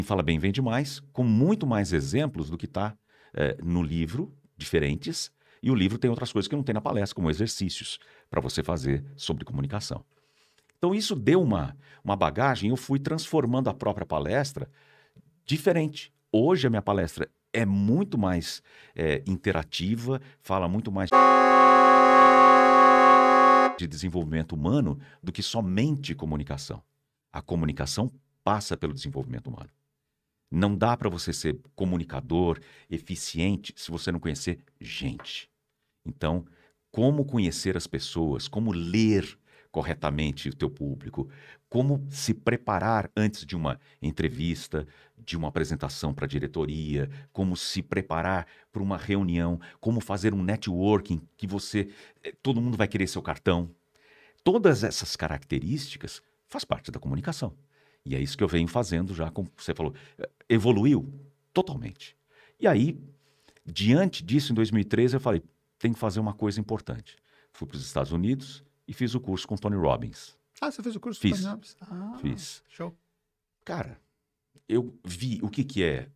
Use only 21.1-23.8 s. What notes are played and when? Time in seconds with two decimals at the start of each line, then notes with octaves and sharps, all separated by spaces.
21.12 C4 F#4 G#4 C#5